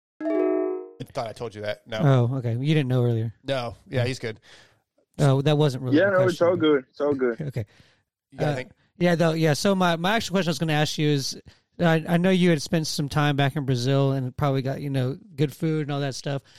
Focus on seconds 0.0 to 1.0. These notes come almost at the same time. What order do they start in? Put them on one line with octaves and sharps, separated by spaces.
D#4 E5 G#4 F#4 A#4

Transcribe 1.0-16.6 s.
I thought I told you that. No, Oh, okay. You didn't know earlier. no. Yeah, he's good. Oh, that wasn't really. Yeah, the no, it's all good. It's all good. Okay. Yeah, Uh, think Yeah, though. Yeah. So my my actual question I was going to ask you is, I, I know you had spent some time back in Brazil and probably got you know good food and all that stuff.